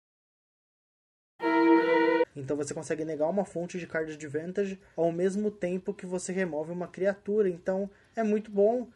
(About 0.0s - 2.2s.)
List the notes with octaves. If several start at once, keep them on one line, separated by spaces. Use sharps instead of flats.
E4 A#4
A#4 B4